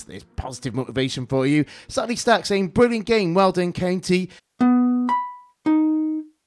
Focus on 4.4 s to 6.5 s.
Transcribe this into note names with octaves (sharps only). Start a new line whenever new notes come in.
B3
B5
D#4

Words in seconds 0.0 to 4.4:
There's positive motivation for you. Sally Stack saying, brilliant game. Well done, County.